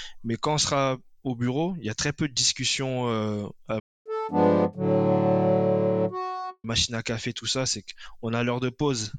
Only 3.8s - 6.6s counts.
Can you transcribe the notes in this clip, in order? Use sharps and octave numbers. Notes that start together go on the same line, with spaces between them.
A4
G2 F3 G#3 B3 D4
A2 D3 F#3
F#4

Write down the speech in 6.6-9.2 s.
machine à café, tout ça. C'est qu'on a l'heure de pause.